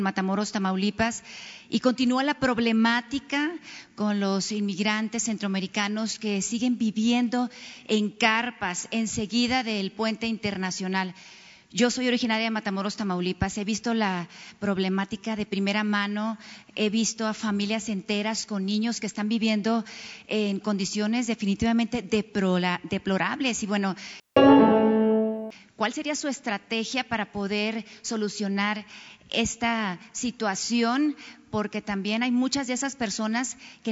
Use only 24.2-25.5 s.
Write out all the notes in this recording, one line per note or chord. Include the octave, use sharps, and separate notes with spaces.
C#4
A4
A3